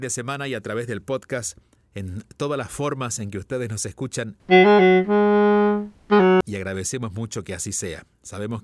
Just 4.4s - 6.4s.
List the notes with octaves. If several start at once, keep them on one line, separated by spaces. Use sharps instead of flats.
F#3
G#3
F#3
G#3
G#3
F#3